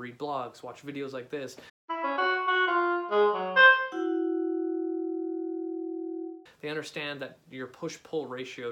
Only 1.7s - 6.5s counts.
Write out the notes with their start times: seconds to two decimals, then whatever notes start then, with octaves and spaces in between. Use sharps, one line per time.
1.89 E4
2.04 C#4
2.18 F#4
2.47 F#4
2.67 F4
3.11 G#3
3.34 F#3
3.56 C5
3.92 E4 F#4 F#5